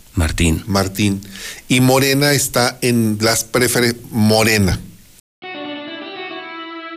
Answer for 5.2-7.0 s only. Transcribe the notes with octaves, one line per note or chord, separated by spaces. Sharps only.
F#4
D4
D4
D4
E4
G4
F#4
E4